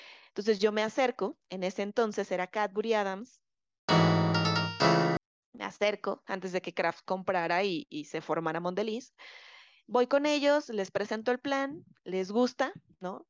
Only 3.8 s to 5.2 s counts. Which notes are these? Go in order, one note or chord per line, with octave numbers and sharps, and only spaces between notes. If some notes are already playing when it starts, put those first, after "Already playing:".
A1 G#2 E3 F#4
A#4
A4
A#4
C#2 C#3 E3 A3 C5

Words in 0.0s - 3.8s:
Entonces yo me acerco, en ese entonces era Cadbury Adams,